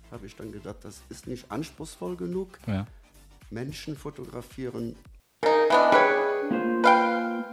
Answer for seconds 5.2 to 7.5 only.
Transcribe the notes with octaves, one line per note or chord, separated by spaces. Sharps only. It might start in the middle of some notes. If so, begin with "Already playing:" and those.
C#3 D#4 A#4
E3 B3 D4 D#5 E5
G3 D4 G#4 B4 C#5
A#3 F4 C5
B4 F5 G5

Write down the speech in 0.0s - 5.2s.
habe ich dann gedacht, das ist nicht anspruchsvoll genug. Ja. Menschen fotografieren